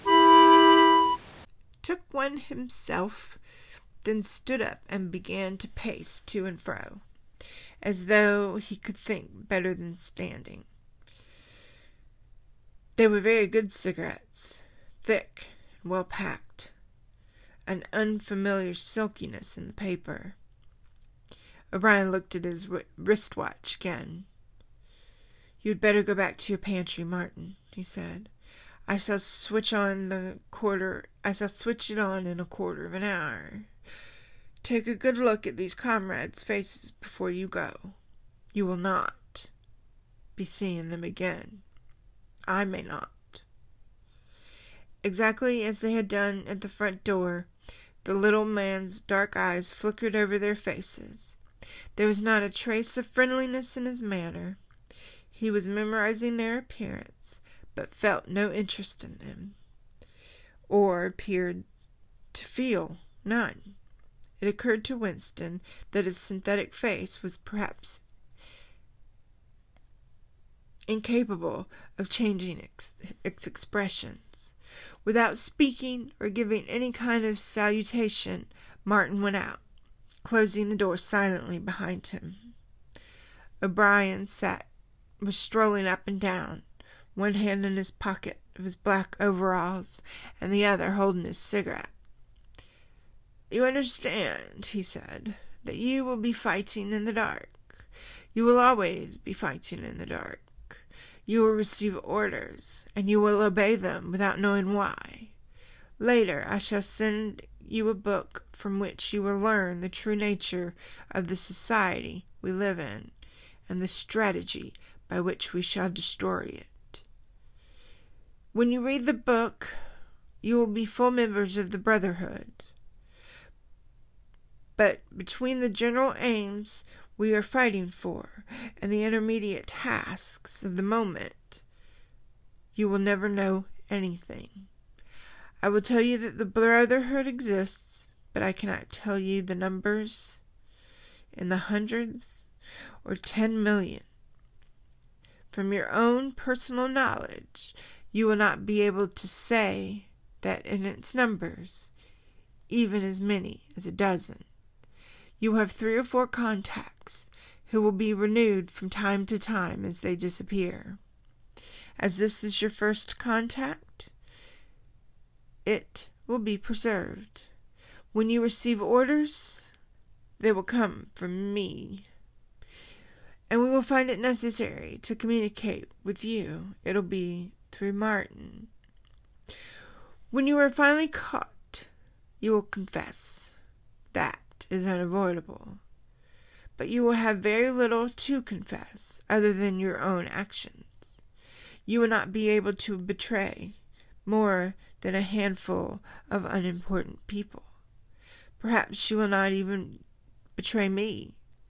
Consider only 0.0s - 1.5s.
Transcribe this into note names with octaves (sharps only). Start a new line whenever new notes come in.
E4 G4 B5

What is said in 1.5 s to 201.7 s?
took one himself, then stood up and began to pace to and fro, as though he could think better than standing. They were very good cigarettes, thick and well packed, an unfamiliar silkiness in the paper. O'Brien looked at his wristwatch again. You'd better go back to your pantry, Martin, he said. I shall switch on the quarter I shall switch it on in a quarter of an hour. Take a good look at these comrades' faces before you go. You will not be seeing them again. I may not. Exactly as they had done at the front door, the little man's dark eyes flickered over their faces. There was not a trace of friendliness in his manner. He was memorizing their appearance, but felt no interest in them, or appeared to feel none. It occurred to Winston that his synthetic face was perhaps incapable of changing its, its expressions. Without speaking or giving any kind of salutation, Martin went out, closing the door silently behind him. O'Brien sat was strolling up and down, one hand in his pocket of his black overalls and the other holding his cigarette. You understand, he said, that you will be fighting in the dark. You will always be fighting in the dark. You will receive orders, and you will obey them without knowing why. Later I shall send you a book from which you will learn the true nature of the society we live in and the strategy by which we shall destroy it. When you read the book, you will be full members of the Brotherhood. But between the general aims we are fighting for and the intermediate tasks of the moment, you will never know anything. I will tell you that the Brotherhood exists, but I cannot tell you the numbers in the hundreds or ten million. From your own personal knowledge, you will not be able to say that in its numbers, even as many as a dozen. You have three or four contacts who will be renewed from time to time as they disappear. As this is your first contact, it will be preserved. When you receive orders, they will come from me and we will find it necessary to communicate with you. It'll be through Martin. When you are finally caught, you will confess. That is unavoidable. But you will have very little to confess other than your own actions. You will not be able to betray more than a handful of unimportant people. Perhaps you will not even betray me